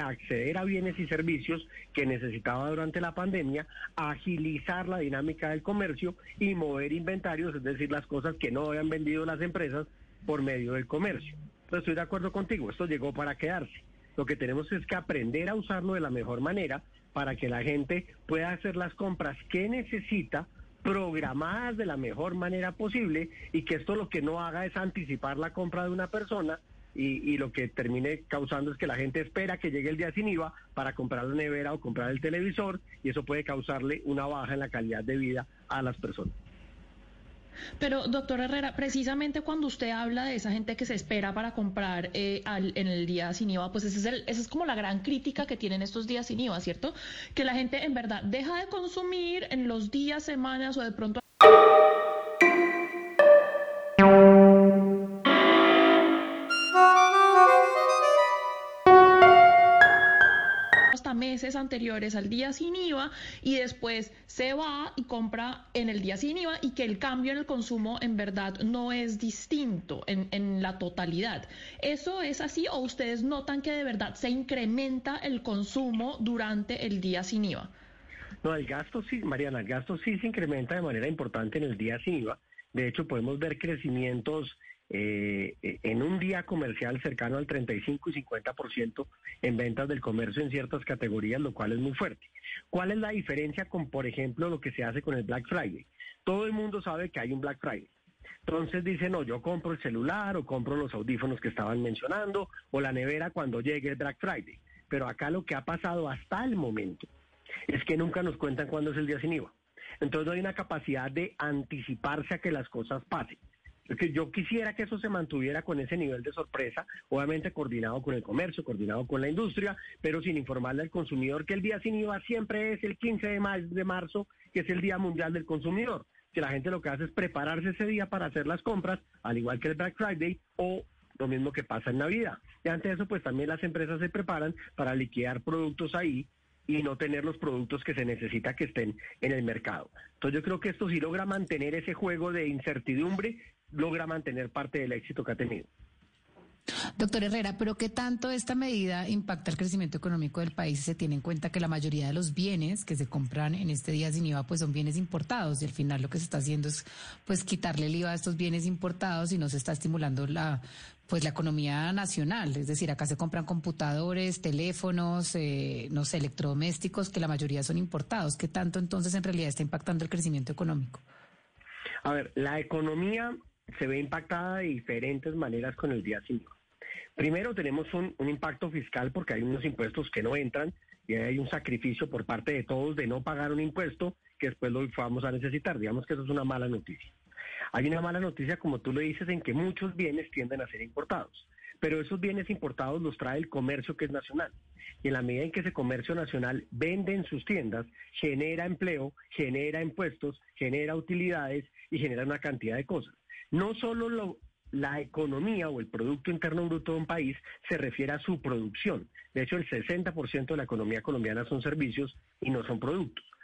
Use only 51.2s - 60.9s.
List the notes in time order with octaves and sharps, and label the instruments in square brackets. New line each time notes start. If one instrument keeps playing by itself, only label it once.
[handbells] G#4 A4 D#5 G5 D6 D#6
F4 B6 D7
D5
[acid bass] G3
[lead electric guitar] C#4 E4
[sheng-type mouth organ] F6
F#4
D6
G4
F#4
C5
C5
D#5
D#6
D5
B5
[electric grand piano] F#4
F5
G#6
G6
A#6